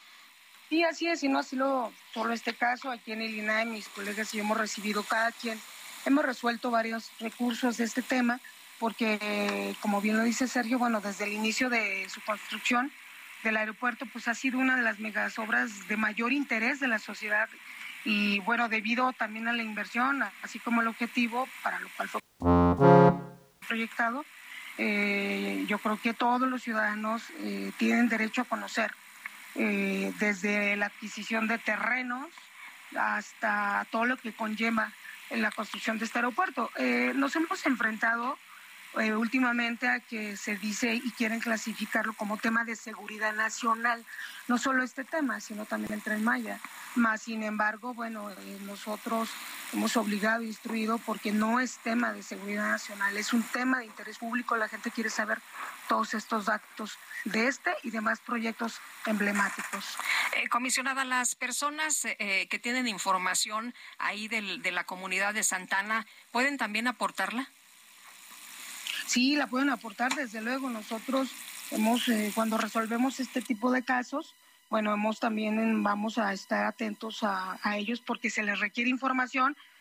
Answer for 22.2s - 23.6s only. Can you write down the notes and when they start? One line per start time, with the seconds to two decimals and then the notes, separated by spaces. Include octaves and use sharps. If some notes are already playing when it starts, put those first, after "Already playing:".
22.43 F2
22.79 C#3 F3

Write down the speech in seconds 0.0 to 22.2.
Sí, así es, y no así lo, solo este caso, aquí en el INAE, mis colegas y hemos recibido cada quien, hemos resuelto varios recursos de este tema, porque como bien lo dice Sergio, bueno, desde el inicio de su construcción del aeropuerto, pues ha sido una de las megasobras de mayor interés de la sociedad y bueno, debido también a la inversión, así como el objetivo para lo cual fue